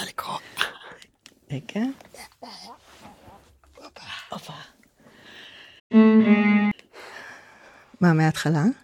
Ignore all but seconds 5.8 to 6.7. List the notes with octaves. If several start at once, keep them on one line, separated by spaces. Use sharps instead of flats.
A3
G#3